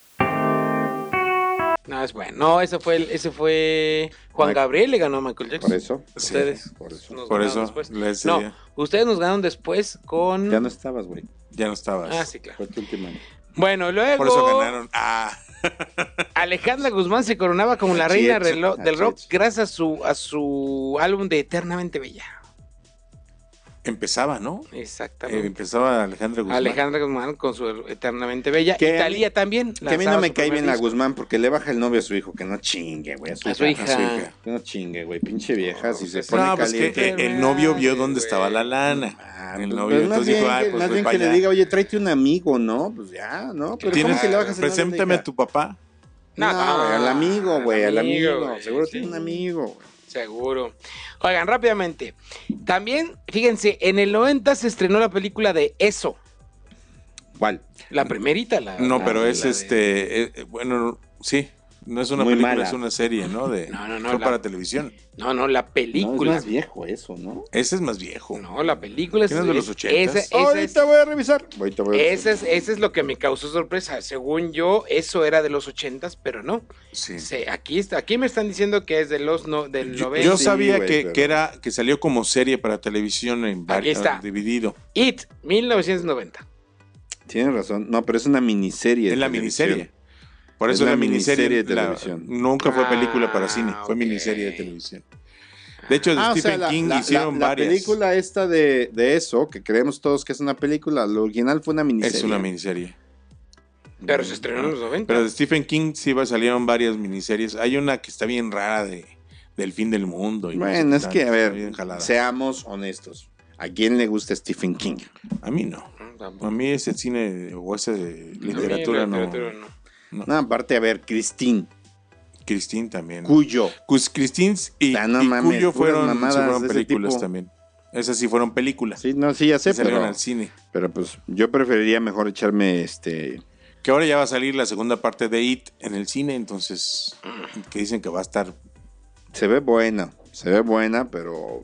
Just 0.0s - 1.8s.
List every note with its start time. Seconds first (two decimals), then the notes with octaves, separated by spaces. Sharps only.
0.20 D#3 A3 C4 G4
1.13 F#4
1.59 E4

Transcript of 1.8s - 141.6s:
No, es bueno. No, ese fue, el- ese fue Juan Gabriel, le ganó a Michael Jackson. Por eso. Sí, Ustedes. Por eso. nos Por ganaron eso después. les No, decía, ustedes nos ganaron después con... Ya no estabas, güey. ya no estabas. Ah, sí, claro. Fue tu última. Bueno, luego Por eso ganaron. Ah, Alejandra Guzmán se coronaba como la reina del rock gracias a su, a su álbum de Eternamente Bella. Empezaba, ¿no? Eh, Exactamente. empezaba Alejandra Guzmán. Alejandra Guzmán con su Eternamente Bella. Que Talía también. Que a mí no me cae bien la. Guzmán porque le baja el novio a su hijo. Que no chingue, güey. A su A hija. hija. a su hija. Que no chingue, güey. Pinche vieja. Si se pone No, pues que caliente. eh, el novio vio dónde estaba la lana. Ah, el novio, pues, más entonces dijo, bien, ay, que- pues más bien que le diga, oye, tráete un amigo, ¿no? Pues ya, ¿no? Pero ¿cómo que le bajas el Preséntame a tu papá. No, No, no, güey, al amigo, güey, al amigo, Seguro tiene un amigo, güey. Seguro. Oigan, rápidamente. También, fíjense, en el 90 se estrenó la película de Eso. ¿Cuál? La primerita, la. No, la- pero la es este. eh, bueno, sí. No es una Muy película, mala. es una serie, ¿no? De, No, no, no, Fue la- para televisión. No, no, la No, es película. más viejo eso, ¿no? Ese es más viejo. No, la película es. ¿Quién es de los es- ochentas? Esa, esa Ahorita es, voy a revisar. Ahorita voy a ese revisar. es, ese es lo que me causó sorpresa. Según yo, eso era de los ochentas, pero no. Sí. Se- aquí está, aquí me están diciendo que es de los no, del Yo, 90. yo Sí, sabía güey, que, pero- que era que salió como serie para televisión en varios está. dividido. It, 1990. Tienes razón. No, pero es una miniserie. Es la televisión. miniserie. Por Es eso una la miniserie, miniserie de la- televisión. nunca fue Ah, película para cine, fue miniserie de televisión. De hecho, de Ah, o sea, Stephen King la- hicieron la- la varias. película esta de, de eso, que creemos todos que es una película, lo original fue una miniserie. es una miniserie. Pero se estrenó en los 90. Pero de Stephen King sí va- salieron varias miniseries. Hay una que está bien rara de del fin del mundo. y Bueno, es que, a ver, seamos honestos. ¿A quién le gusta Stephen King? A mí no. Tampoco. A mí ese cine o esa literatura, no. literatura no. No, aparte, a ver, Christine, Christine también. Cuyo. Cus- Christine y, Ah, no y mames, Cuyo fueron, sí películas también. Esas sí fueron películas. Sí, no, sí, ya sé, pero, al cine. pero pues yo preferiría mejor echarme este. Que ahora ya va a salir la segunda parte de It en el cine, entonces que dicen que va a estar. Se ve buena, se ve buena, pero.